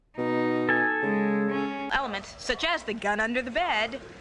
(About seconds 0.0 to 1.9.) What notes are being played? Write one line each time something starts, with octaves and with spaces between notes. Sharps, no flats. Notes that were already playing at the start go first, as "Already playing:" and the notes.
B2 D#4
A4 G#5
C#3 G#3
C#4